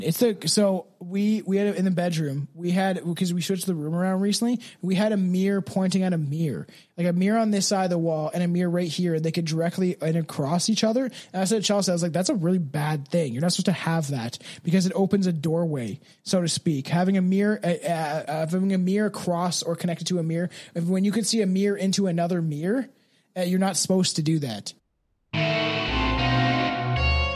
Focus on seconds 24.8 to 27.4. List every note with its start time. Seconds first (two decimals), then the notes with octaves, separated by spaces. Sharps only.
25.34 A2 D3 D#3 A3 F#4 E5
25.88 A#1 C4 A5 C6
26.18 D2 B2 D#4 F4 F#4
26.97 D2 F3 C#5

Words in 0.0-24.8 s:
it's a so we we had in the bedroom we had because we switched the room around recently we had a mirror pointing at a mirror. Like a mirror on this side of the wall and a mirror right here they could directly and across each other. And i said chelsea i was like that's a really bad thing. You're not supposed to have that because it opens a doorway so to speak. Having a mirror uh, uh, having a mirror across or connected to a mirror when you can see a mirror into another mirror uh, you're not supposed to do that